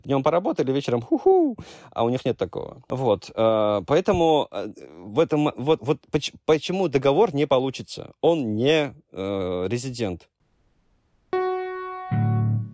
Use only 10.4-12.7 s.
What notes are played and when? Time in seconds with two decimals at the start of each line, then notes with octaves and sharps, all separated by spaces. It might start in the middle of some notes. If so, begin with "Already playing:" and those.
11.33 F#4
12.11 A2 D3 F#3